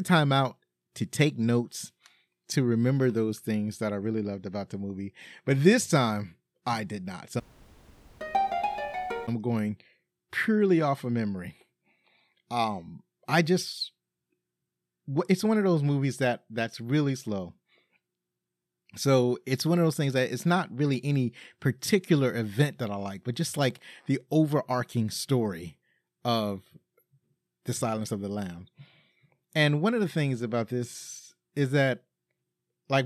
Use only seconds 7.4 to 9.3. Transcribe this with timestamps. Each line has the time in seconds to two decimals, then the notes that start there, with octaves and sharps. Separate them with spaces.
8.21 D#5
8.35 G5
8.52 F5
8.63 G#5
8.78 D5
8.94 F#5
9.10 A#4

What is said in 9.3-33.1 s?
I'm going purely off of memory. Um I just it's one of those movies that that's really slow. So it's one of those things that it's not really any particular event that I like, but just like the overarching story of the silence of the lamb. And one of the things about this is that like